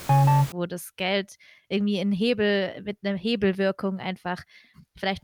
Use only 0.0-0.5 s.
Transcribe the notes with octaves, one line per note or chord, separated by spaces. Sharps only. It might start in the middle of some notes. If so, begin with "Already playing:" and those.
C#3 G#5
A5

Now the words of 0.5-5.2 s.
wo das Geld irgendwie in Hebel, mit einer Hebelwirkung einfach vielleicht